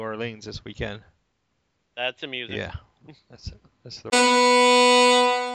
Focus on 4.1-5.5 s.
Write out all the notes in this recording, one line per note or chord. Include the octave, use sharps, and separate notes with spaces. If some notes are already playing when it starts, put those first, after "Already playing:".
B3